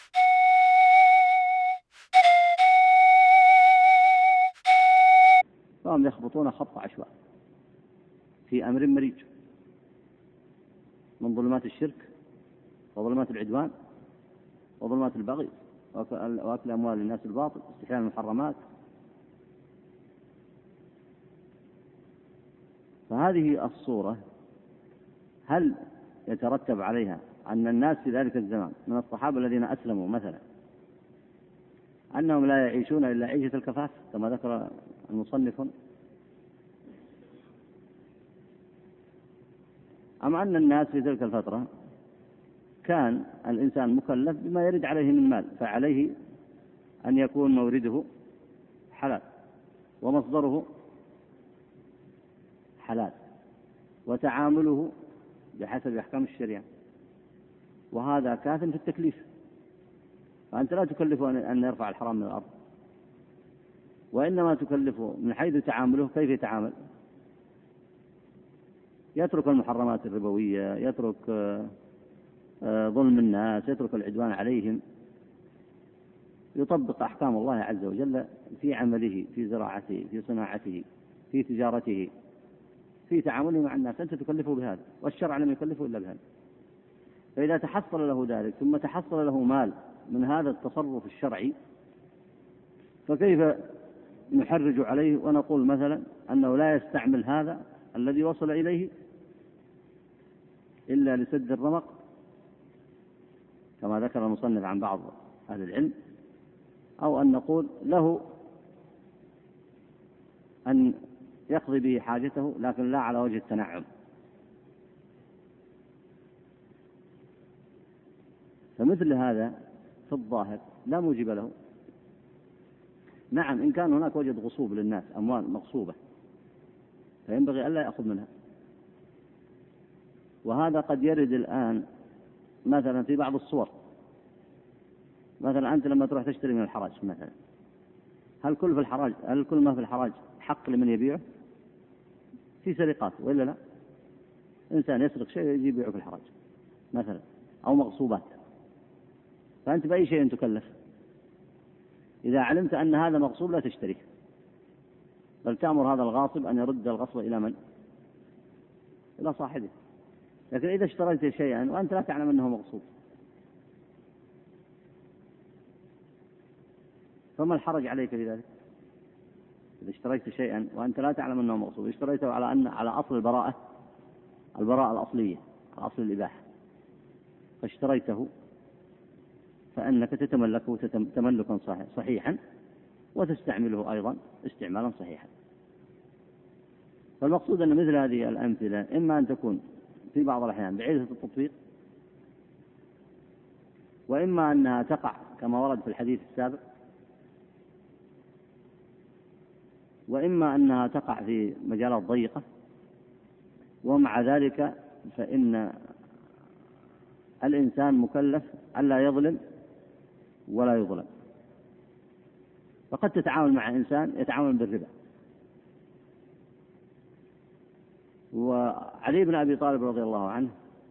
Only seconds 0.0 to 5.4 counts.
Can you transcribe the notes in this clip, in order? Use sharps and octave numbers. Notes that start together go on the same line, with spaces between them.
F#5
F#5
F5
F#5
F#5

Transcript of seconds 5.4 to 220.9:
فهم يخبطون خبط عشواء في أمر مريج. من ظلمات الشرك وظلمات العدوان وظلمات البغي وأكل أموال الناس الباطل استحلال المحرمات. فهذه الصورة هل يترتب عليها أن الناس في ذلك الزمان من الصحابة الذين أسلموا مثلا أنهم لا يعيشون إلا عيشة الكفاف كما ذكر المصنف. أم أن الناس في تلك الفترة كان الإنسان مكلف بما يرد عليه من مال فعليه أن يكون مورده حلال ومصدره حلال وتعامله بحسب أحكام الشريعة. وهذا كاف في التكليف. فأنت لا تكلفه أن يرفع الحرام من الأرض. وإنما تكلفه من حيث تعامله كيف يتعامل. يترك المحرمات الربوية يترك آه، آه، ظلم الناس يترك العدوان عليهم. يطبق أحكام الله عز وجل في عمله في زراعته في صناعته في تجارته في تعامله مع الناس. أنت تكلفه بهذا والشرع لم يكلفه إلا بهذا. فإذا تحصل له ذلك ثم تحصل له مال من هذا التصرف الشرعي فكيف نحرج عليه ونقول مثلا أنه لا يستعمل هذا الذي وصل إليه إلا لسد الرمق؟ كما ذكر المصنف عن بعض أهل العلم أو أن نقول له أن يقضي به حاجته لكن لا على وجه التنعم. فمثل هذا في الظاهر لا موجب له. نعم إن كان هناك وجد غصوب للناس أموال مغصوبة فينبغي ألا يأخذ منها. وهذا قد يرد الآن مثلا في بعض الصور. مثلا أنت لما تروح تشتري من الحراج مثلا. هل كل في الحراج هل كل ما في الحراج حق لمن يبيعه؟ في سرقات وإلا لا؟ إنسان يسرق شيء يجي يبيعه في الحراج مثلا أو مغصوبات. فأنت بأي شيء تكلف. إذا علمت أن هذا مغصوب لا تشتريه. بل تأمر هذا الغاصب أن يرد الغصب إلى من؟ إلى صاحبه. لكن إذا اشتريت شيئا وأنت لا تعلم أنه مغصوب. فما الحرج عليك في ذلك؟ إذا اشتريت شيئا وأنت لا تعلم أنه مغصوب. اشتريته على أن على أصل البراءة. البراءة الأصلية. على أصل الإباحة. فاشتريته فأنك تتملكه تملكا صحيحا وتستعمله أيضا استعمالا صحيحا. فالمقصود أن مثل هذه الأمثلة إما أن تكون في بعض الأحيان بعيدة التطبيق وإما أنها تقع كما ورد في الحديث السابق وإما أنها تقع في مجالات ضيقة ومع ذلك فإن الإنسان مكلف ألا يظلم ولا يظلم فقد تتعامل مع إنسان يتعامل بالربا. وعلي بن أبي طالب رضي الله عنه